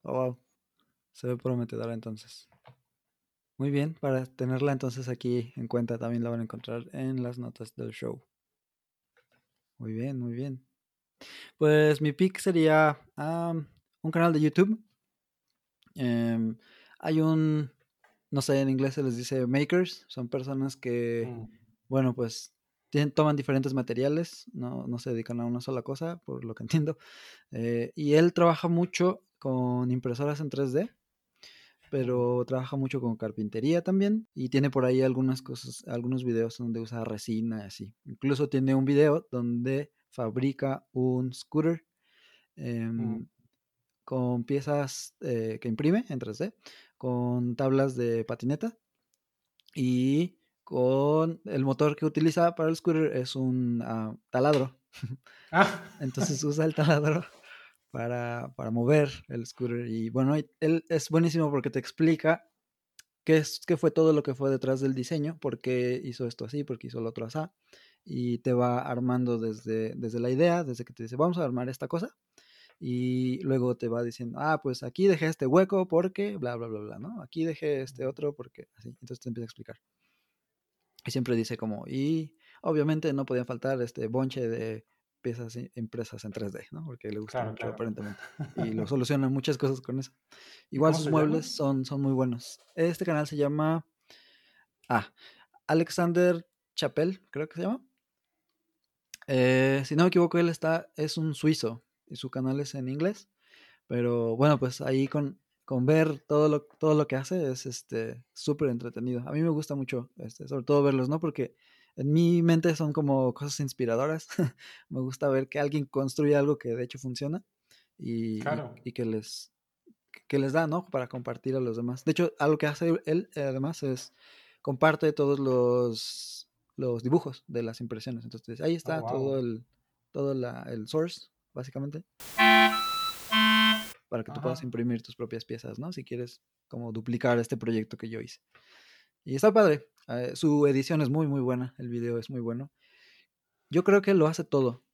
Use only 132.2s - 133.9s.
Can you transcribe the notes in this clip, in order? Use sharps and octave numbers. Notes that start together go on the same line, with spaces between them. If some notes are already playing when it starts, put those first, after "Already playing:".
A3 F4 E5 G5
E6
A3 C6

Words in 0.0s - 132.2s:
Oh, wow. Se ve prometedora entonces. Muy bien, para tenerla entonces aquí en cuenta también la van a encontrar en las notas del show. Muy bien, muy bien. Pues mi pick sería am, un canal de YouTube. Em, hay un, no sé, en inglés se les dice makers, son personas que Mm. bueno, pues tienen- toman diferentes materiales, no, no se dedican a una sola cosa, por lo que entiendo. Eh, y él trabaja mucho con impresoras en 3D, pero trabaja mucho con carpintería también. Y tiene por ahí algunas cosas, algunos videos donde usa resina y así. Incluso tiene un video donde fabrica un scooter em, Mm. con piezas eh, que imprime en 3D, con tablas de patineta y con el motor que utiliza para el scooter es un ah, taladro. Ah, Entonces usa el taladro para, para mover el scooter. Y bueno, él es buenísimo porque te explica qué, es, qué fue todo lo que fue detrás del diseño, por qué hizo esto así, por qué hizo lo otro así. Y te va armando desde, desde la idea, desde que te dice, vamos a armar esta cosa. Y luego te va diciendo, ah, pues aquí dejé este hueco porque, bla, bla, bla, bla, ¿no? Aquí dejé este otro porque, así. Entonces te empieza a explicar. Y siempre dice como, y obviamente no podían faltar este bonche de piezas impresas en 3D, ¿no? Porque le gusta Claro, mucho claro. aparentemente. Y lo solucionan muchas cosas con eso. Igual sus muebles llama? son, son muy buenos. Este canal se llama... Ah, Alexander Chapel, creo que se llama. Eh, si no me equivoco, él está, es un suizo y su canal es en inglés. Pero bueno, pues ahí con, con ver todo lo, todo lo que hace es este súper entretenido. A mí me gusta mucho, este, sobre todo verlos, ¿no? Porque en mi mente son como cosas inspiradoras. me gusta ver que alguien construye algo que de hecho funciona y, y- Claro. y que les que les da, ¿no? Para compartir a los demás. De hecho, algo que hace él eh, además es comparte todos los los dibujos de las impresiones. Entonces, ahí está wow. todo el todo la- el source básicamente